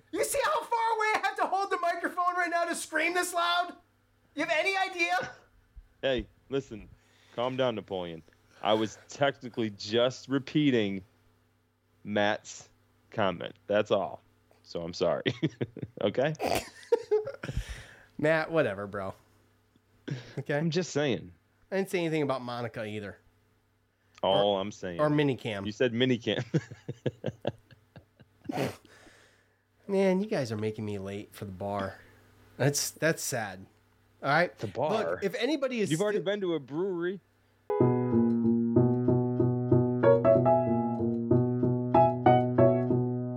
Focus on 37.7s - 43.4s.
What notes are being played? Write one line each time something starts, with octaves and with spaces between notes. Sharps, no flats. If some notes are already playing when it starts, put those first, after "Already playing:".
Already playing: G#4 B4
B2
A#2
A#2
B2
B2
B2
B2
B2 A#4 C#5
C#5 E5
B2
E5 G#5
A#2
A#2
B2
B2
B2 E5 G#5
B2 D#5 F#5
B2 C#5 E5
B2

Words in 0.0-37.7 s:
You see how far away I have to hold the microphone right now to scream this loud? You have any idea? Hey, listen, calm down, Napoleon. I was technically just repeating Matt's comment. That's all. So I'm sorry. okay? Matt, whatever, bro. Okay. I'm just saying. I didn't say anything about Monica either. All I'm saying. Or minicam. you said minicam. Man, you guys are making me late for the bar. That's that's sad. All right. The bar? Look, if anybody is You've already been to a brewery.